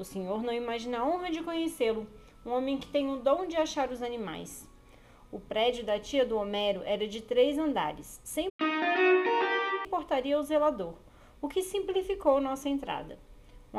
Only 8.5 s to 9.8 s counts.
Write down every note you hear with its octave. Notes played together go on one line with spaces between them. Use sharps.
D#4
F4
F#4
A#4
G4